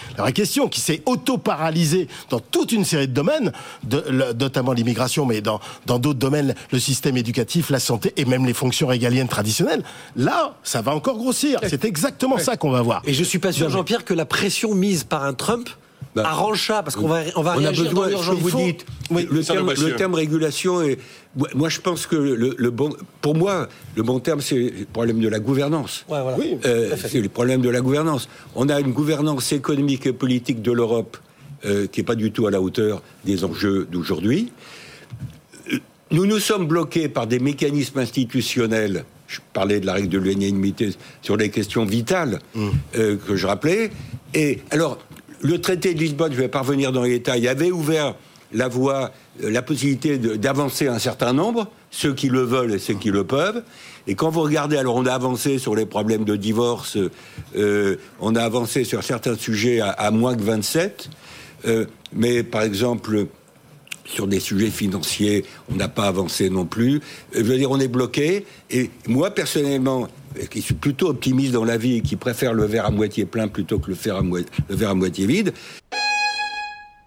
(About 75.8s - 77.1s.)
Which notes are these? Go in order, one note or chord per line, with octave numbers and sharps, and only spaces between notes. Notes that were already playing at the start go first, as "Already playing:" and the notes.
G#5